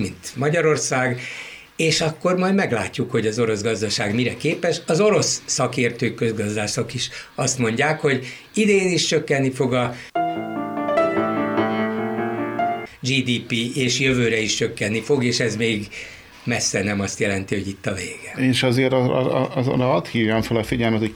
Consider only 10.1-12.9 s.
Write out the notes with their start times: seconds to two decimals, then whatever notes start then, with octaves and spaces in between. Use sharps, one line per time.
10.15 E3 F5
10.36 A2
10.56 D4
10.77 D4
10.88 D5
10.97 E3 E5
11.17 A2
11.37 D4
11.57 A2
11.78 A3
11.98 A#2
12.18 A#2
12.38 D4
12.59 A#2 F5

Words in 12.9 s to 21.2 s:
GDP, és jövőre is csökkenni fog, és ez még messze nem azt jelenti, hogy itt a vége. És azért azon ad hívjam fel a figyelmet, hogy